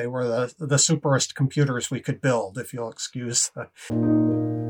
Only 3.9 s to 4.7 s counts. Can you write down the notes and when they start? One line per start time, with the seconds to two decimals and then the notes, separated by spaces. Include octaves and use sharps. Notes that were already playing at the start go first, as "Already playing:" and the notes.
Already playing: A#2 D#4
4.03 D#4
4.28 A#3